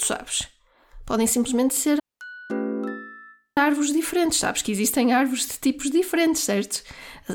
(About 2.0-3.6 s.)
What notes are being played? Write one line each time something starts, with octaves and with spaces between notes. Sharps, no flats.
F#6
A3 C#4 F4 G4 B4
E6 A6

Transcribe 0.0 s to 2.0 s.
tu sabes? Podem simplesmente ser